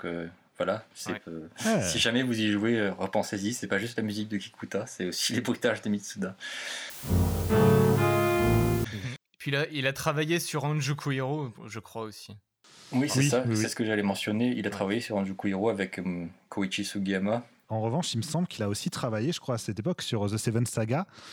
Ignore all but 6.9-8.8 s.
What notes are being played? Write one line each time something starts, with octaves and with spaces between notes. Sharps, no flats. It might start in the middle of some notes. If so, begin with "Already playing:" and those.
G#1 F2
G#2 C#3 F#3 A3
G#3 F4
A1 D#2